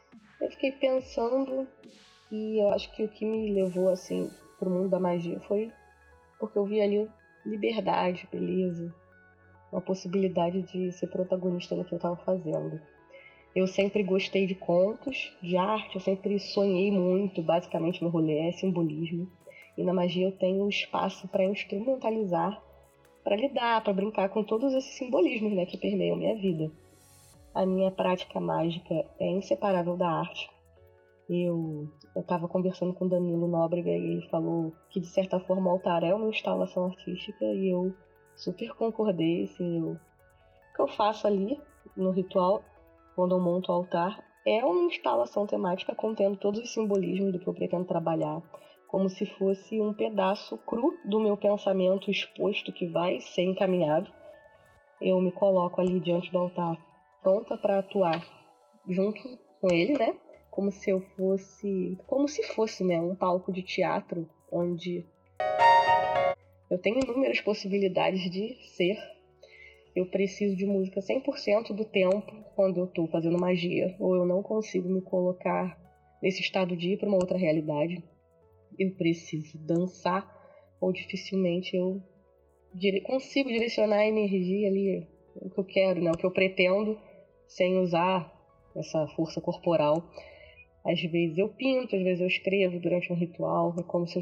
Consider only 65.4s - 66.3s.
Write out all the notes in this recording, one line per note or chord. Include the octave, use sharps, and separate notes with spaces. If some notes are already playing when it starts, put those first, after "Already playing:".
Already playing: C#5 D#5 F#5
C#5 F5 A#5
D#5 F#5
D#5
C#5 F5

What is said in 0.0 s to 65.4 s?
Eu fiquei pensando e eu acho que o que me levou assim pro mundo da magia foi porque eu vi ali liberdade, beleza, uma possibilidade de ser protagonista no que eu estava fazendo. Eu sempre gostei de contos, de arte, eu sempre sonhei muito, basicamente meu rolê é simbolismo. E na magia eu tenho espaço para instrumentalizar, para lidar, para brincar com todos esses simbolismos né, que permeiam minha vida. A minha prática mágica é inseparável da arte. Eu estava conversando com Danilo Nóbrega e ele falou que de certa forma o altar é uma instalação artística e eu super concordei. Assim, eu, o que eu faço ali no ritual, quando eu monto o altar, é uma instalação temática contendo todos os simbolismos do que eu pretendo trabalhar como se fosse um pedaço cru do meu pensamento exposto que vai ser encaminhado. Eu me coloco ali diante do altar, pronta para atuar junto com ele, né? Como se eu fosse, como se fosse, né, um palco de teatro onde